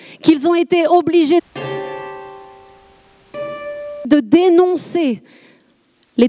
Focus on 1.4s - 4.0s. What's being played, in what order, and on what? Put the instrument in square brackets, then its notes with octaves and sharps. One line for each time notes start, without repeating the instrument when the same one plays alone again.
[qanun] G4 C5 C#5 A5
D5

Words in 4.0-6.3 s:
de dénoncer les